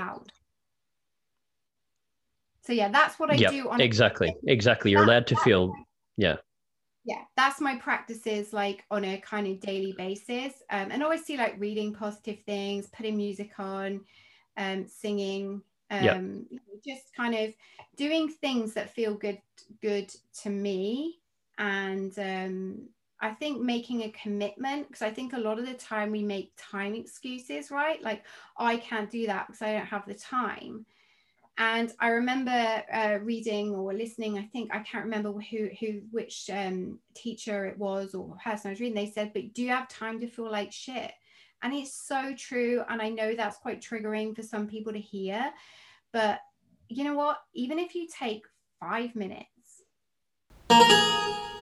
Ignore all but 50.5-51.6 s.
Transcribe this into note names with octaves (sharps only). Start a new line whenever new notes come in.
A#3
A#4
G#4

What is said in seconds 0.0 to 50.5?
allowed. So, yeah, that's what I yep. do. On exactly. Exactly. You're allowed to feel, yeah. Yeah, that's my practices like on a kind of daily basis. Um, and always see like reading positive things, putting music on, um, singing, um yep. just kind of doing things that feel good good to me and um I think making a commitment because I think a lot of the time we make time excuses, right? Like, I can't do that because I don't have the time. And I remember uh, reading or listening. I think I can't remember who who which um, teacher it was or person I was reading. They said, "But do you have time to feel like shit?" And it's so true. And I know that's quite triggering for some people to hear. But you know what? Even if you take five minutes,